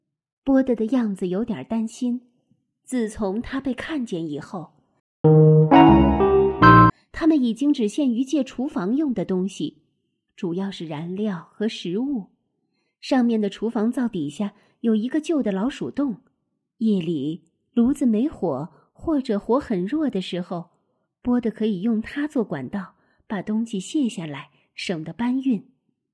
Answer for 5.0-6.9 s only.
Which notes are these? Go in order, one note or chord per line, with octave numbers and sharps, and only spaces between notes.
D#3
C#4 E4 F#5 G#5 A#5
C#2
G4
A#1 D#4 C6 E6 G6